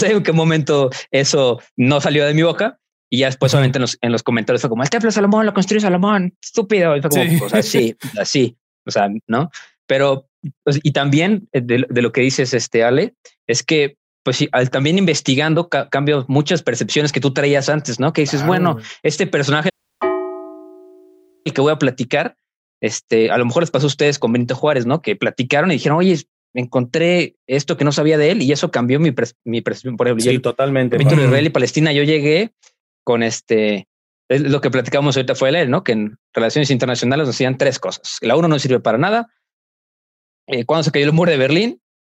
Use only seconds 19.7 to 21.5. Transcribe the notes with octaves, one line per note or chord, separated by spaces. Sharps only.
D#4 F#4 E5 G#5 C6 D#6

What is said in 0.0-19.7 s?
sé en qué momento eso no salió de mi boca. Y ya después, solamente en los, en los comentarios fue como el templo de Salomón lo construyó Salomón, estúpido. Y fue como, sí. o sea, sí, así, o sea, no, pero pues, y también de, de, lo que dices, este Ale, es que pues sí, al también investigando cambio muchas percepciones que tú traías antes, ¿no? Que dices, bueno, este personaje